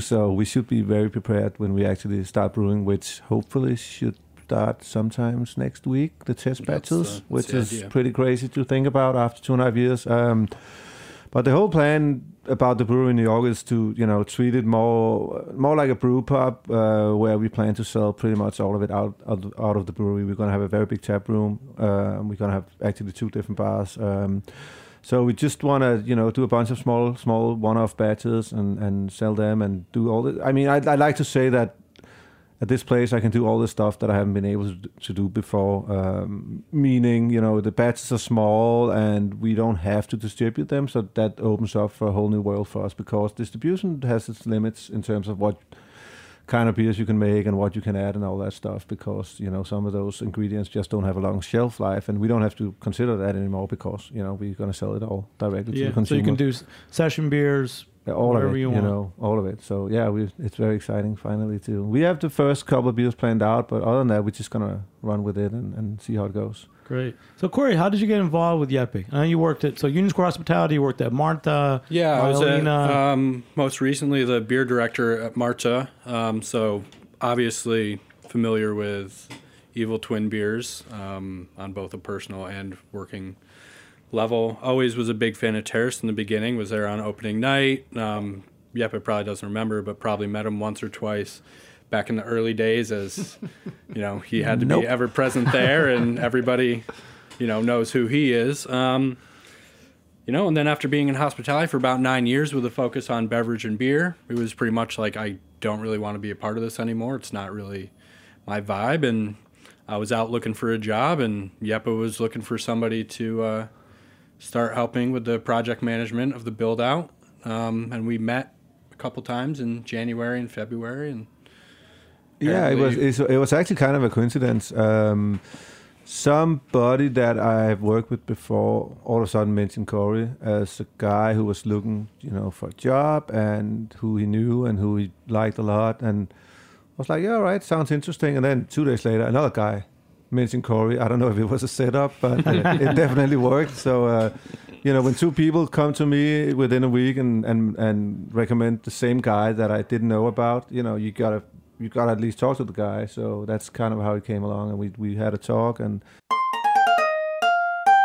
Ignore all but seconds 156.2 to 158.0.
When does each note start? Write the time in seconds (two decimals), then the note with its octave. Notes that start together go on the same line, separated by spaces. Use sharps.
156.31 C6
156.53 A#5
156.64 G#5
156.75 G5
156.87 F5
156.98 D#5
157.42 F5
157.86 G5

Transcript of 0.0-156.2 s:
So we should be very prepared when we actually start brewing, which hopefully should start sometimes next week, the test batches, uh, which is idea. pretty crazy to think about after two and a half years. Um, but the whole plan about the brewery in New York is to you know treat it more more like a brew pub uh, where we plan to sell pretty much all of it out out, out of the brewery. We're gonna have a very big tap room. Uh, we're gonna have actually two different bars. Um, so we just want to you know do a bunch of small small one-off batches and and sell them and do all the. I mean, I I like to say that at this place I can do all the stuff that I haven't been able to, to do before. Um, meaning, you know, the batches are small and we don't have to distribute them, so that opens up for a whole new world for us because distribution has its limits in terms of what kind of beers you can make and what you can add and all that stuff because you know some of those ingredients just don't have a long shelf life and we don't have to consider that anymore because you know we're going to sell it all directly to Yeah, the so you can do session beers. yeah, all of whatever it, you you, know, all of it. So yeah, we it's very exciting finally too. We have the first couple of beers planned out, but other than that, we're just gonna run with it and, and see how it goes. Great. So Corey, how did you get involved with Jeppe? I know you worked at so Union Square Hospitality. You worked at Marta. Yeah, I was at, um, most recently the beer director at Marta. Um, so obviously familiar with Evil Twin beers um, on both a personal and working level. Always was a big fan of Torst in the beginning. Was there on opening night. Um, Jeppe probably doesn't remember, but probably met him once or twice back in the early days as you know he had to Nope. be ever present there and everybody you know knows who he is. Um, you know and then after being in hospitality for about nine years with a focus on beverage and beer it was pretty much like i don't really want to be a part of this anymore. It's not really my vibe. And i was out looking for a job and Jeppe was looking for somebody to uh, start helping with the project management of the build out. Um, and we met a couple times in january and february and Yeah, it was it's, it was actually kind of a coincidence. Um, somebody that I've worked with before all of a sudden mentioned Corey as a guy who was looking, you know, for a job and who he knew and who he liked a lot. And I was like, yeah, all right, sounds interesting. And then two days later, another guy mentioned Corey. I don't know if it was a setup, but uh, it definitely worked. So, uh, you know, when two people come to me within a week and, and, and recommend the same guy that I didn't know about, you know, you gotta you gotta at least talk to the guy. So that's kind of how it came along, and we we had a talk, and